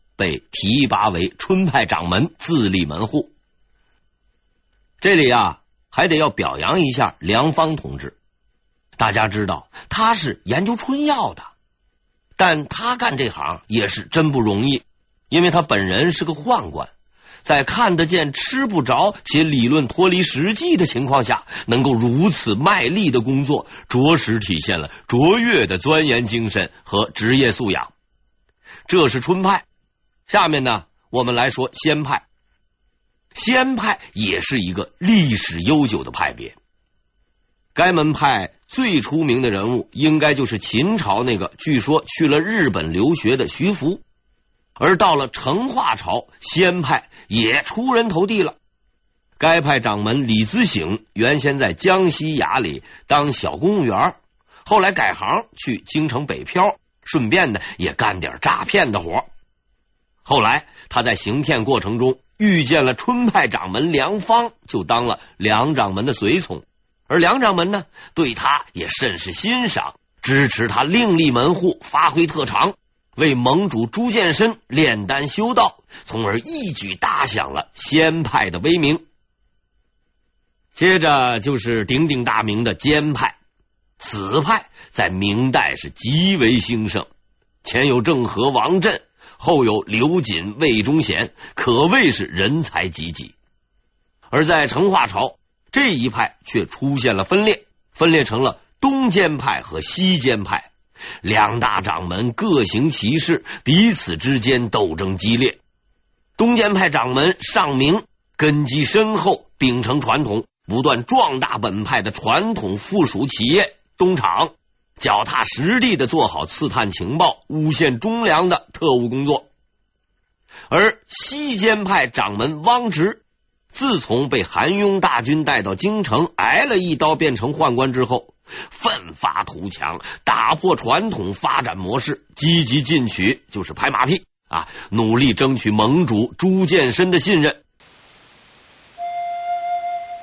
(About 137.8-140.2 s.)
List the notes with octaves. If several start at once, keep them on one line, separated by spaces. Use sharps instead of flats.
F5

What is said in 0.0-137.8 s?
被提拔为春派掌门，自立门户。这里啊，还得要表扬一下梁方同志。大家知道他是研究春药的，但他干这行也是真不容易，因为他本人是个宦官，在看得见、吃不着且理论脱离实际的情况下，能够如此卖力的工作，着实体现了卓越的钻研精神和职业素养。这是春派。下面呢，我们来说仙派。仙派也是一个历史悠久的派别。该门派最出名的人物，应该就是秦朝那个据说去了日本留学的徐福。而到了成化朝，仙派也出人头地了。该派掌门李自省原先在江西衙里当小公务员，后来改行去京城北漂，顺便呢也干点诈骗的活。后来，他在行骗过程中遇见了春派掌门梁方，就当了梁掌门的随从。而梁掌门呢，对他也甚是欣赏，支持他另立门户，发挥特长，为盟主朱见深炼丹修道，从而一举打响了仙派的威名。接着就是鼎鼎大名的监派，此派在明代是极为兴盛，前有郑和、王振。后有刘瑾、魏忠贤，可谓是人才济济。而在成化朝，这一派却出现了分裂，分裂成了东间派和西间派，两大掌门各行其事，彼此之间斗争激烈。东间派掌门尚明根基深厚，秉承传统，不断壮大本派的传统附属企业东厂。脚踏实地的做好刺探情报、诬陷忠良的特务工作，而西监派掌门汪直，自从被韩雍大军带到京城，挨了一刀变成宦官之后，奋发图强，打破传统发展模式，积极进取，就是拍马屁啊，努力争取盟主朱见深的信任，